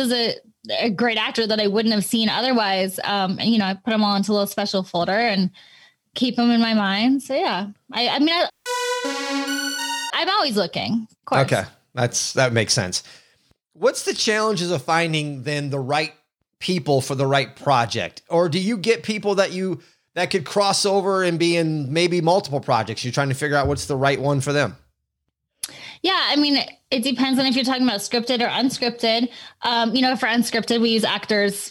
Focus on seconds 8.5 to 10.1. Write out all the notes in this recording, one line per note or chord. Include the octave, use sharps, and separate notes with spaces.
B4
C#4
F#6
A#5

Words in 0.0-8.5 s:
is a a great actor that I wouldn't have seen otherwise. Um, and you know, I put them all into a little special folder and keep them in my mind. So yeah, I, I mean, I,